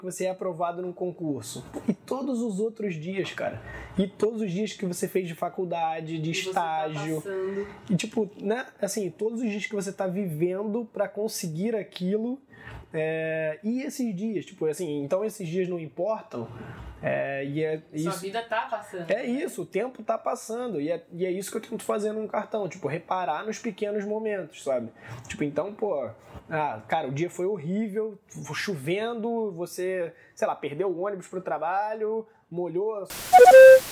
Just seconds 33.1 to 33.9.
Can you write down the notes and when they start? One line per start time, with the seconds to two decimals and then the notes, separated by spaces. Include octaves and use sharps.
33.33 F#5
33.40 B4
33.46 F#5
33.52 C5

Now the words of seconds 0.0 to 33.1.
que você é aprovado num concurso. E todos os outros dias, cara. E todos os dias que você fez de faculdade, de e tá estágio. Tá e tipo, né? Assim, todos os dias que você tá vivendo para conseguir aquilo é, e esses dias, tipo assim, então esses dias não importam. É, e é isso, Sua vida tá passando. É isso, o tempo tá passando. E é, e é isso que eu tento fazer num cartão, tipo, reparar nos pequenos momentos, sabe? Tipo, então, pô, ah, cara, o dia foi horrível, chovendo, você, sei lá, perdeu o ônibus pro trabalho, molhou as